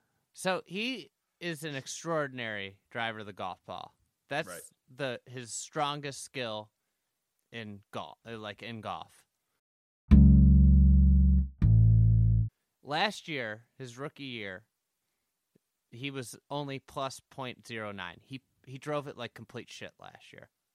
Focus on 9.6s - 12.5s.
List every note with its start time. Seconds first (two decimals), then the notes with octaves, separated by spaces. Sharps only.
10.11 C#2 F#3
11.62 A1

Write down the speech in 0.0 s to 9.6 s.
So he is an extraordinary driver of the golf ball. That's Right. the his strongest skill in golf, uh, like in golf.